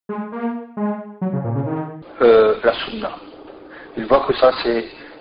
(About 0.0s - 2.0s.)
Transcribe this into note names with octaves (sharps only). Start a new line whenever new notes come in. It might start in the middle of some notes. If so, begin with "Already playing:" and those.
G#3
A#3
G#3
F#3
C#3
A#2
C#3
D#3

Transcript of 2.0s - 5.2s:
euh, la sunna. Il voit que ça c'est,